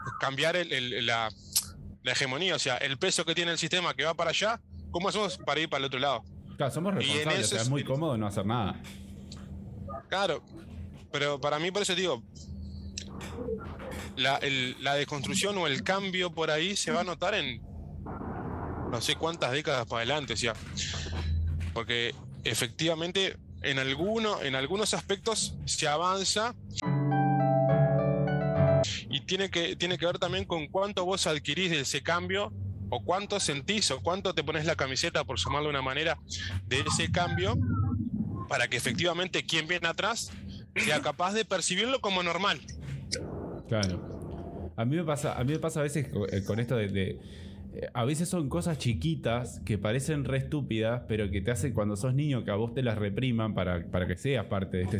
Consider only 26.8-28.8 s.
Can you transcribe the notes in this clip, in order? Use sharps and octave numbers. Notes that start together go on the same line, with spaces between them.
C#3 F#3 A3 D4 B5
G5
E5
D2 D3 F#3 C#5
D5
F#5
E5
F#2 C#3 G3 D5
E5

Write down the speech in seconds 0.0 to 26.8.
cambiar el- el- la, la hegemonía? O sea, el peso que tiene el sistema que va para allá, ¿cómo hacemos para ir para el otro lado? Claro, somos responsables, o sea, es- muy cómodo no hacer nada. Claro, pero para mí por eso digo, la, el- la o el cambio por ahí se va a notar en no sé cuántas décadas para adelante, o porque efectivamente en, alguno, en algunos aspectos se avanza